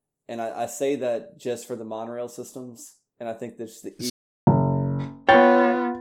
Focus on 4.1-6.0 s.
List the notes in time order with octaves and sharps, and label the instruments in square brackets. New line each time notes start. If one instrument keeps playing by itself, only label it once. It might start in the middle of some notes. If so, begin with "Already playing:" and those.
[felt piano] F#1
[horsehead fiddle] B3 F4 [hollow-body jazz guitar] C#5 G5 [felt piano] A6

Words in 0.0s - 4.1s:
And I, I say that just for the monorail systems. And I think that's the ease.